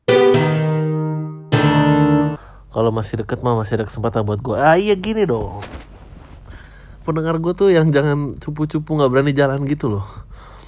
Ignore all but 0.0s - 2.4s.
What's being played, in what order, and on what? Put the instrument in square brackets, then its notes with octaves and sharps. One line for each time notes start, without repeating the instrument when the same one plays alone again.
[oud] B3 G4
D#3
D2 D3 D#3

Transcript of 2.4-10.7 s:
kalau masih deket mah masih ada kesempatan buat gue ah iya gini dong. Pendengar gue tuh yang jangan cupu-cupu nggak berani jalan gitu loh